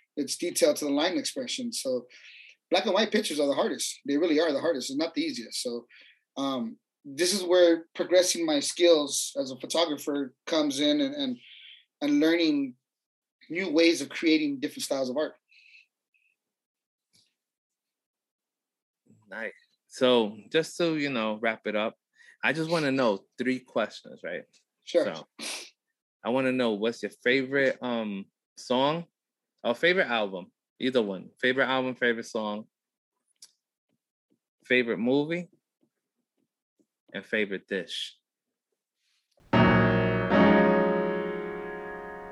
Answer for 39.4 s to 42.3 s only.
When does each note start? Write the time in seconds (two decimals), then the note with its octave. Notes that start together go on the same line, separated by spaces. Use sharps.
39.53 A#1 D#3 F#3
40.30 F3 F#3 G#3 C#4 D#4